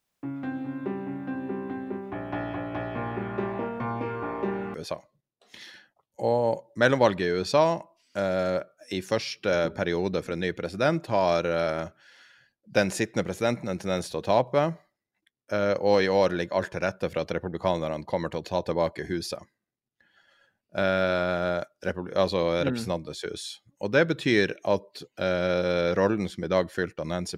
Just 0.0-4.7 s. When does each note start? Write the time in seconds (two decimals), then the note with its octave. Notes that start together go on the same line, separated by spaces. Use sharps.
0.23 C#3
0.43 C4
0.64 C#3
0.86 G3
1.07 C#3
1.27 C4
1.49 G3
1.70 C4
1.90 G3
2.12 A#1
2.33 A#1
2.54 A#1
2.75 A#1
2.95 A#2
3.17 G3
3.38 G3
3.59 A#3
3.80 A#2
4.01 A#3
4.22 A#1
4.43 G3